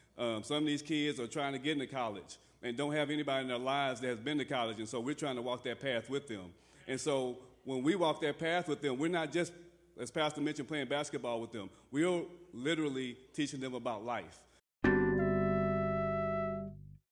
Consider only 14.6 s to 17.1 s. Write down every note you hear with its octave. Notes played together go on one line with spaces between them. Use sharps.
G1 G3 B3 C4 D4 F#4 A6
E5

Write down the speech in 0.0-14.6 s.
Um, some of these kids are trying to get into college and don't have anybody in their lives that has been to college. And so we're trying to walk that path with them. And so when we walk that path with them, we're not just, as Pastor mentioned, playing basketball with them. We're literally teaching them about life.